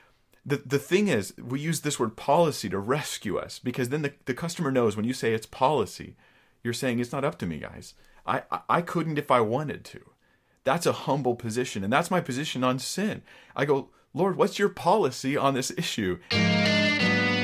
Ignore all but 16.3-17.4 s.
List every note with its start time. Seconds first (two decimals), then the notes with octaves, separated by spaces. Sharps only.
16.32 G#2 F3 G#3 A#3 D#4
16.65 D4
16.99 G#2 F#3 A#3 B3 D4